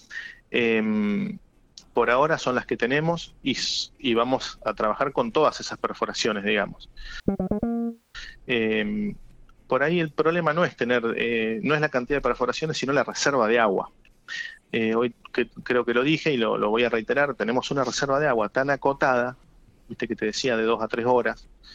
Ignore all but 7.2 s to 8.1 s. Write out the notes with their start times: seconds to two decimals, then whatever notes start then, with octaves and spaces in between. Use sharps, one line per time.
7.28 G3
7.39 F#3
7.51 G#3
7.63 A#3